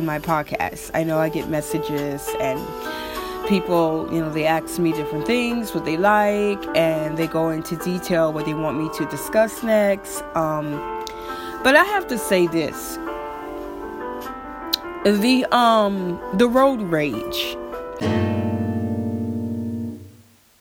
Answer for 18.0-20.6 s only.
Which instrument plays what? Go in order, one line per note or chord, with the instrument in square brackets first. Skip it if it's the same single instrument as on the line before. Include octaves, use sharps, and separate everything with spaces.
[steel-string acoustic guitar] G2 A#2 D3 A3 D4 D#4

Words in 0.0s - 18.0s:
my podcast, I know I get messages and people, you know, they ask me different things, what they like, and they go into detail what they want me to discuss next. Um, but I have to say this. The um the road rage